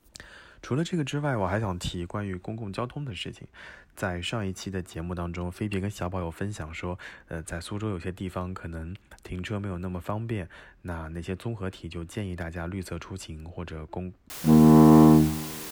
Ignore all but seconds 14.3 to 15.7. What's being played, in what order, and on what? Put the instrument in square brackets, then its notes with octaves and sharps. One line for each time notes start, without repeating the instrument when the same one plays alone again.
[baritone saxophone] D#2